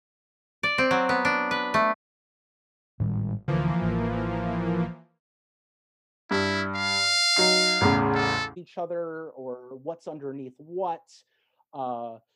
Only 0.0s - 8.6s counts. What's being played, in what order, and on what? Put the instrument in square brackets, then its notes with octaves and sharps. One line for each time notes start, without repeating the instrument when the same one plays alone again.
[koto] D5
C4
F#3
B3
D4
B4
A3
[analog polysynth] G#1 [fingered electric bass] A2 D#3 G3
[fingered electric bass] D1 D3 [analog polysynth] E3 F3 A#3
[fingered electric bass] A1
[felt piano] G2 [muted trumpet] E4
[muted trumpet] F5
[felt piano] F#3 D#4 C7
A1 E2 C#3
[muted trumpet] A4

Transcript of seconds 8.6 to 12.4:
each other or what's underneath what. Uh,